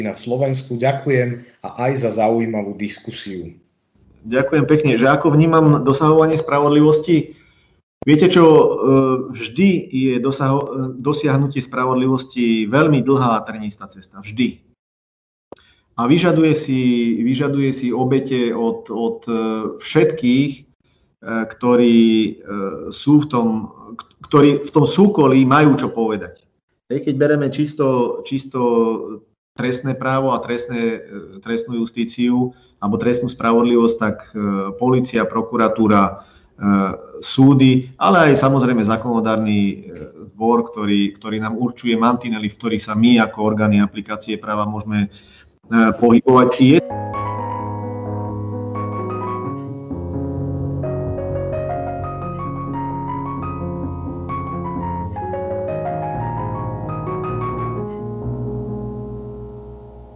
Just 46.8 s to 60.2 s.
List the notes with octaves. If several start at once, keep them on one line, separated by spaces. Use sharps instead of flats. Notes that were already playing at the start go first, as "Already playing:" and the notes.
Already playing: B3 C#5
G#2 G#5
G#2 C#6
B5
B3 A#5
B5
G#2
B3
G#2
G#2
B3
G#2 C#6
C#6
F#3
D#6
F#3 B5
C#6
C#3 C#6
C#3
F2
C#3
F#1
F#1
F#3 D#5
F#1
C#5
F#1
C#5
F#1 D#5
F5
C#3
F5
F#1
D#6
F3 D#6
C#6
C#3
C#6
C#3
A#5
F3 A#5
B5
C#3
C#6
F2
D#6
F3
F2
F2
C#3 C#6
C#6
F3
B5
F2
A#5
G#2
G#5
F#3
C#5
G#2
C#5
D#3 D#5
F5
D#3
G#5
A#1
A#5
G#2 B5
C#6
A#1
D#3
D#6
F#3 C#6
D#6
A#1
C#6
A#1
C#6
G#3
A#2
B1
G#3
G#3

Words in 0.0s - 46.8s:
na Slovensku? Ďakujem a aj za zaujímavú diskusiu. Ďakujem pekne. Že ako vnímam dosahovanie spravodlivosti? Viete čo, e, vždy je dosaho- dosiahnutie spravodlivosti veľmi dlhá a trnistá cesta. Vždy. A vyžaduje si, vyžaduje si obete od, od e, všetkých, e, ktorí sú v tom ktorí v tom súkolí majú čo povedať. Keď bereme čisto, čisto trestné právo a trestné, trestnú justíciu alebo trestnú spravodlivosť, tak e, policia, prokuratúra, e, súdy, ale aj samozrejme zákonodárny e, zbor, ktorý, ktorý nám určuje mantinely, v ktorých sa my ako orgány aplikácie práva môžeme pohybovať. Je